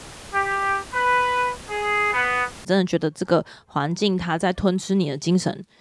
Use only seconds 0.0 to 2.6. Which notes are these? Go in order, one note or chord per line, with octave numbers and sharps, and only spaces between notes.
G4
B4
G#4
B3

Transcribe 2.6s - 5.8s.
真的觉得这个环境它在吞吃你的精神